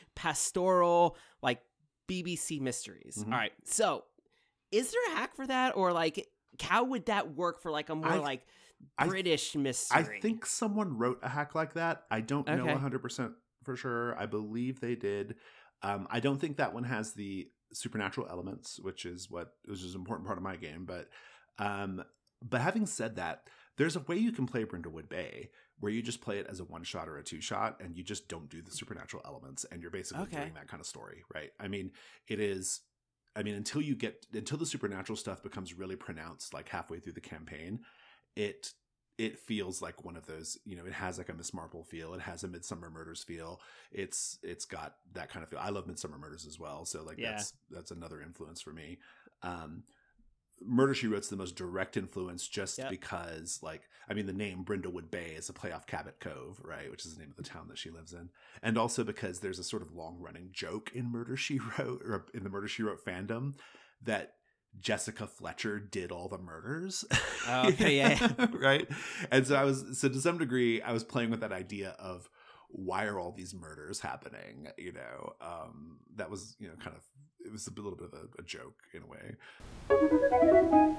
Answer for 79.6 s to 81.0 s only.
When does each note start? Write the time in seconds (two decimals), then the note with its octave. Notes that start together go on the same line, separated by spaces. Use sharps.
79.90 G#4 C#5
80.01 D#4
80.11 D#4 B4
80.22 C#5
80.31 B4 F#5
80.39 E5
80.42 E4
80.46 D#5
80.52 F#4 E5
80.62 E4
80.72 D#4 G#5